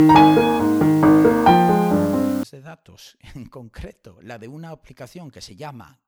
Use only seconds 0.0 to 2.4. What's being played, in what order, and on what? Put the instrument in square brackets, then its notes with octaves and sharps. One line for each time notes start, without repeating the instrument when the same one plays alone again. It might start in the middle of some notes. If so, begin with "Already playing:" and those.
Already playing: [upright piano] D#3
A#5
G#1 G#5
A#3
G#2
D#3
G#1
A#3
F3 G5
G#3
G2
C4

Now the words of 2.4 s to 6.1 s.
de datos, en concreto la de una aplicación que se llama